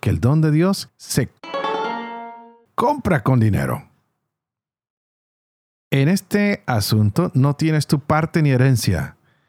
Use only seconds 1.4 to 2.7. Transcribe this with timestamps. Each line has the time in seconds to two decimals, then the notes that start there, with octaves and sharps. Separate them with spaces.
1.43 E4
1.54 C#5
1.64 A4
1.74 A4
1.84 A#3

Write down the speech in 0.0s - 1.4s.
que el don de Dios se